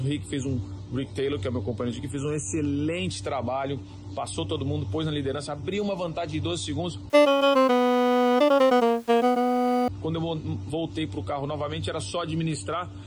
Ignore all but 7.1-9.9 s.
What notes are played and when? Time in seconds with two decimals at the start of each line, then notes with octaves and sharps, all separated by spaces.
7.14 D4
7.27 C#4
7.42 C#4
7.55 C4
7.69 B3
8.40 D4
8.50 C#4
8.60 C4
8.71 B3
8.81 A#3
9.09 A#3
9.23 B3
9.36 B3